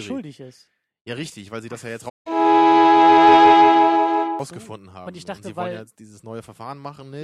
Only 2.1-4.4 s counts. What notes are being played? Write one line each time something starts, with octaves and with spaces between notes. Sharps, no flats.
E4 G#4